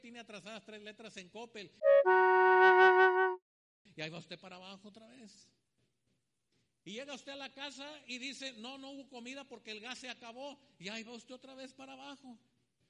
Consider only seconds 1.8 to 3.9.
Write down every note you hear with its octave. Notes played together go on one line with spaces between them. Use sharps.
C#5 D#5
F#4 A#5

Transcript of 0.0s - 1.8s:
Tiene atrasadas tres letras en Coppel.